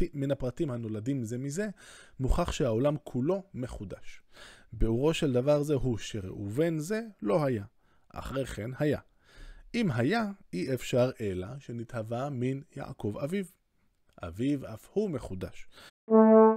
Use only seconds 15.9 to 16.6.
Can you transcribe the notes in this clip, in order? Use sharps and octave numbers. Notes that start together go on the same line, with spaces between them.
A3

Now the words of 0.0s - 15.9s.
מן הפרטים הנולדים זה מזה, מוכח שהעולם כולו מחודש. ביאורו של דבר זה הוא שראובן זה לא היה, אחרי כן היה. אם היה, אי אפשר אלא שנתהווה מן יעקב אביו. אביו אף הוא מחודש.